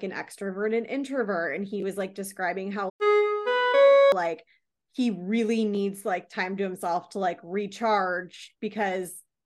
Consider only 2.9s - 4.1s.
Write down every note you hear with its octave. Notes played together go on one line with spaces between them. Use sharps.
G#4
B4
C#5